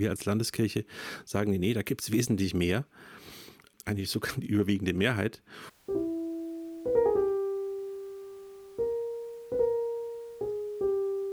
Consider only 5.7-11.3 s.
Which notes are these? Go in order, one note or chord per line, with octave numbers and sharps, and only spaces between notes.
G4
E4
B4
A#4
G#4
G4
A#4
B4
A#4
G#4
G4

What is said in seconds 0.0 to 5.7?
Wir als Landeskirche sagen, nee, da gibt es wesentlich mehr eigentlich sogar die überwiegende Mehrheit.